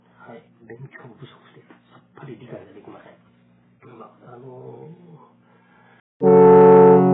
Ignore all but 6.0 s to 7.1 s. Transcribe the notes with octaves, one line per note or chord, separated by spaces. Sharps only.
C#3 F#3 A4